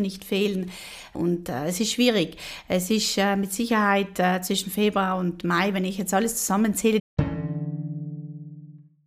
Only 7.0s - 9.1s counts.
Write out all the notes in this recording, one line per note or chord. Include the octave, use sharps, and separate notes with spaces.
D3 E3 C#4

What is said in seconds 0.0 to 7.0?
nicht fehlen. Und äh, es ist schwierig. Es ist äh, mit Sicherheit äh, zwischen Februar und Mai, wenn ich jetzt alles zusammenzähle,